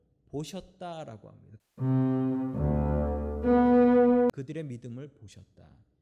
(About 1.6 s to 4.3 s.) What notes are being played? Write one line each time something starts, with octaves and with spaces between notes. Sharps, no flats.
C3
D2
B3